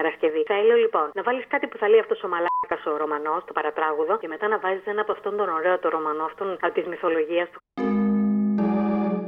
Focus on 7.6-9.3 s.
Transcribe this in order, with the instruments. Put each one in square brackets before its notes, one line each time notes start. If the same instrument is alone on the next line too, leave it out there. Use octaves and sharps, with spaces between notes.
[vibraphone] G#3 [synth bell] C4 F#4 A#4
[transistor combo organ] F#3 G#4 D5 [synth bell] E4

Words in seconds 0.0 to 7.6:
Παρασκευή. Θέλω λοιπόν να βάλεις κάτι που θα λέει αυτός ο μαλάκας ο Ρωμανός, το παρατράγουδο, και μετά να βάζεις ένα από αυτόν τον ωραίο το Ρωμανό, αυτόν τη μυθολογία του